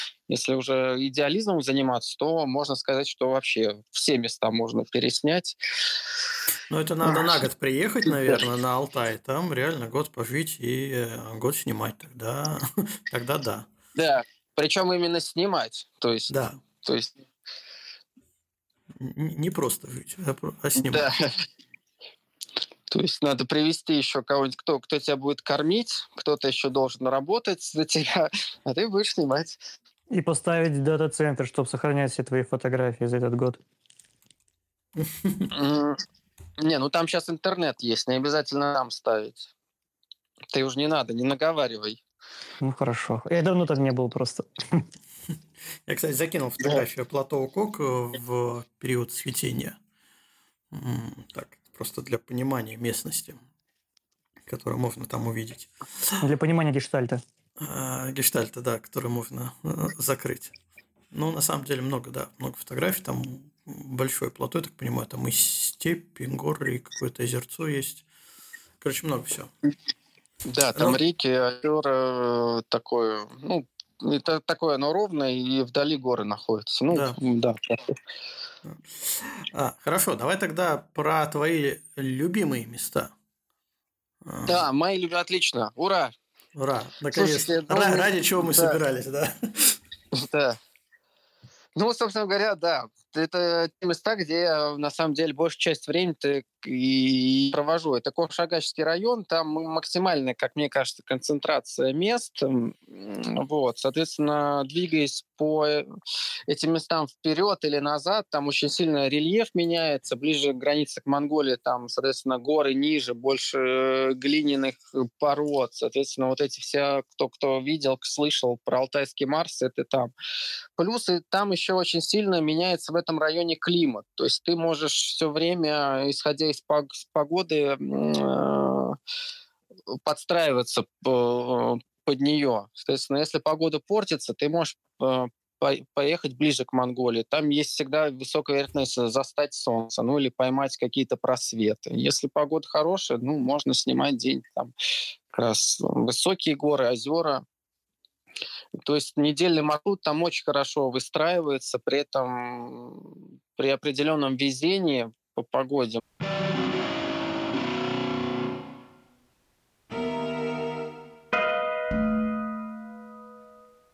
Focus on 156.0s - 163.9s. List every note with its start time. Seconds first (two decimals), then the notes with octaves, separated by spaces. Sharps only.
156.21 D#3 F#3 G3 D5
156.55 C4 D4 E4 F#4
156.72 C#4 E4 C#5 D#5
157.53 B3 C#4 F#4
159.89 D#2 B3 A#4 E5
161.33 B4 D#5 F5
161.91 A3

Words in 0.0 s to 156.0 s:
если уже идеализмом заниматься, то можно сказать, что вообще все места можно переснять. Ну, это надо на год приехать, наверное, на Алтай. Там реально год пожить и э, год снимать. Тогда, тогда да. Да, причем именно снимать. То есть, да. То есть... Не просто жить, а, а снимать. Да. То есть надо привести еще кого-нибудь, кто, кто тебя будет кормить, кто-то еще должен работать за тебя, а ты будешь снимать. И поставить дата-центр, чтобы сохранять все твои фотографии за этот год. Не, ну там сейчас интернет есть, не обязательно там ставить. Ты уже не надо, не наговаривай. Ну хорошо. Я давно там не был просто. Я, кстати, закинул фотографию плато Кок в период цветения. Так, просто для понимания местности, которую можно там увидеть. Для понимания гештальта. А, гештальта, да, который можно э, закрыть. Ну, на самом деле много, да, много фотографий. Там большое плато, я так понимаю, там и степь, и горы, и какое-то озерцо есть. Короче, много всего. Да, там Но... реки, озера, такое, ну, это такое оно ровное, и вдали горы находятся. Ну, да. да. А, хорошо, давай тогда про твои любимые места. А. Да, мои любимые, отлично, ура! Ура, наконец-то. Ну, ради чего мы да. собирались, да? Да. Ну, собственно говоря, да. Это те места, где я, на самом деле, большую часть времени и провожу. Это Ковшагачский район, там максимальная, как мне кажется, концентрация мест. Вот, соответственно, двигаясь по э, этим местам вперед или назад, там очень сильно рельеф меняется, ближе к границе к Монголии, там, соответственно, горы ниже, больше э, глиняных пород, соответственно, вот эти все, кто, кто видел, слышал про Алтайский Марс, это там. Плюсы там еще очень сильно меняется в этом районе климат, то есть ты можешь все время, исходя из погоды, э, подстраиваться под нее. Соответственно, если погода портится, ты можешь э, поехать ближе к Монголии. Там есть всегда высокая вероятность застать солнце, ну или поймать какие-то просветы. Если погода хорошая, ну, можно снимать день там как раз высокие горы, озера. То есть недельный маршрут там очень хорошо выстраивается, при этом при определенном везении по погоде